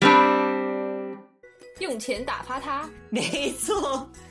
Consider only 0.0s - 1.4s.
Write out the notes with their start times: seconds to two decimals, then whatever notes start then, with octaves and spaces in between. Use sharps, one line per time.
0.02 G3 C4 D4